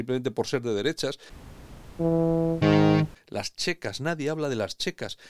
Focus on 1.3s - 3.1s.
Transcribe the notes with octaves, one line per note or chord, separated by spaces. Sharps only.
E3
G#2 D#3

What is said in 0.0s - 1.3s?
simplemente por ser de derechas.